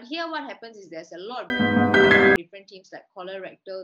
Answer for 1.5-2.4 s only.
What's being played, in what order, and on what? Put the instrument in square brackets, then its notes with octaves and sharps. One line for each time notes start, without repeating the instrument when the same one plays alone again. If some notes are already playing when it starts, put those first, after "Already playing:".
Already playing: [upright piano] B3 G6 B6
G#2
G#2
G3 G6 B6
B6
G3 G#6 C7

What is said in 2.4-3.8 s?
different teams like colorectal,